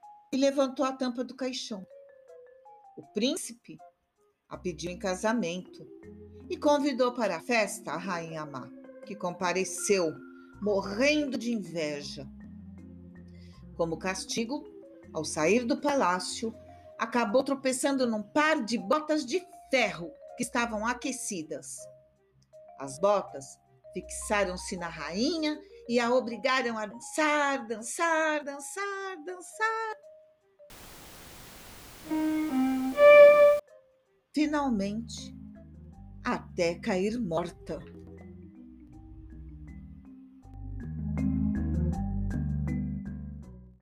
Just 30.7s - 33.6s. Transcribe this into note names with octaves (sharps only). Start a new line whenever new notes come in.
D#4
C4
D5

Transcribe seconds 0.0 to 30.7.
e levantou a tampa do caixão. O príncipe a pediu em casamento e convidou para a festa a rainha má, que compareceu, morrendo de inveja. Como castigo, ao sair do palácio, acabou tropeçando num par de botas de ferro que estavam aquecidas. As botas fixaram-se na rainha e a obrigaram a dançar, dançar, dançar, dançar.